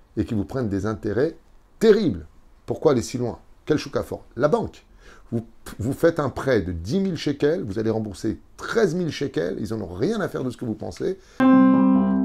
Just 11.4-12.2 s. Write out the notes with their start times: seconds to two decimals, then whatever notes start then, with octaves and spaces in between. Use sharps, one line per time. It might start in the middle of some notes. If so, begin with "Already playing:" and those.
Already playing: C3 C4
11.53 G3
11.73 G3
11.95 C2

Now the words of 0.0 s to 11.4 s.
et qui vous prennent des intérêts terribles. Pourquoi aller si loin? Quel chouka fort? La banque. Vous, faites un prêt de 10 000 shekels, vous allez rembourser 13 000 shekels, ils n'en ont rien à faire de ce que vous pensez,